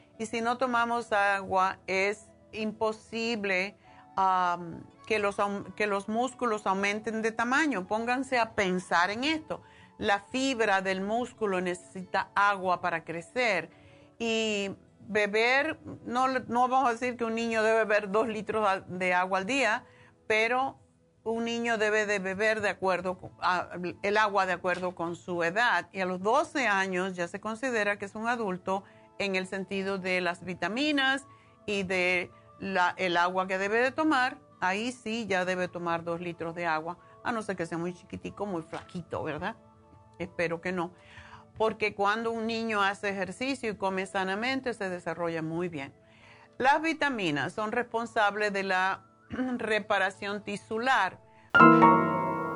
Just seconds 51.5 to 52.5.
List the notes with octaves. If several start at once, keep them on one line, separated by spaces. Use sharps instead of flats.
F6
E3 A#3 E4 C6 E6
A#5 C#6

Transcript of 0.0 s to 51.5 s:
Y si no tomamos agua, es imposible que, los, que los músculos aumenten de tamaño. Pónganse a pensar en esto la fibra del músculo necesita agua para crecer y beber, no, no vamos a decir que un niño debe beber dos litros de agua al día, pero un niño debe de beber de acuerdo el agua de acuerdo con su edad y a los 12 años ya se considera que es un adulto en el sentido de las vitaminas y de el agua que debe de tomar. Ahí sí ya debe tomar dos litros de agua, a no ser que sea muy chiquitico, muy flaquito, ¿verdad? Espero que no. Porque cuando un niño hace ejercicio y come sanamente, se desarrolla muy bien. Las vitaminas son responsables de la reparación tisular.